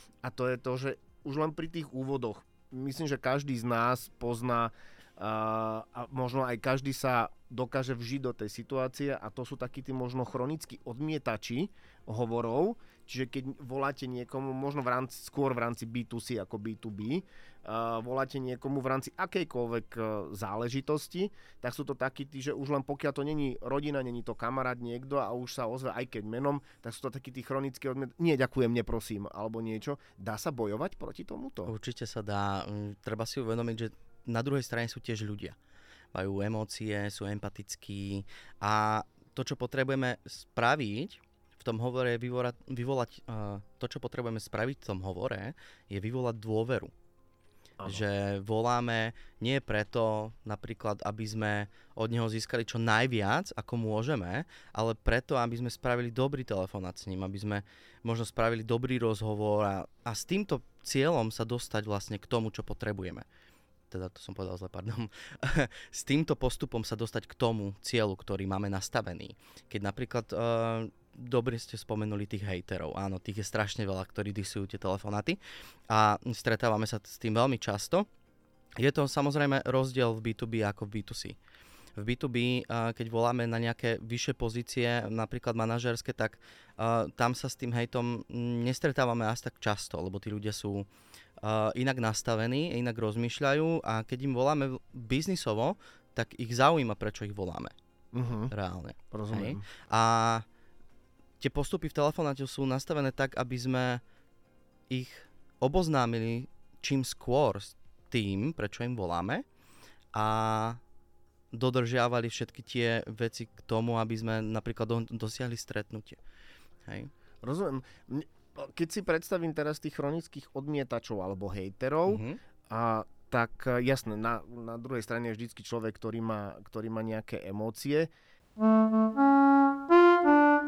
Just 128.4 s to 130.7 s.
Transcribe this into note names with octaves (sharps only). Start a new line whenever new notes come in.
A3
A3
C#4
F4
D4